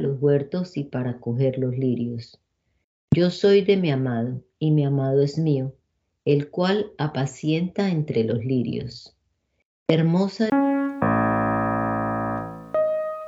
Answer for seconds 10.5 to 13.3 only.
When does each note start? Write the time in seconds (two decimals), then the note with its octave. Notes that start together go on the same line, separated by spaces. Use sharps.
10.52 C#4
11.02 A1
12.74 D#5